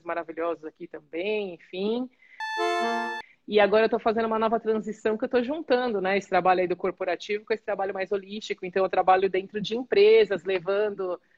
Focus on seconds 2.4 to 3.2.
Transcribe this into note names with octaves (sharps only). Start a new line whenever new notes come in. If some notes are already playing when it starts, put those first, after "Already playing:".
Already playing: A5
F4 A4
A#3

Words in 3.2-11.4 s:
E agora eu estou fazendo uma nova transição que eu estou juntando, né? Esse trabalho aí do corporativo com esse trabalho mais holístico. Então, eu trabalho dentro de empresas, levando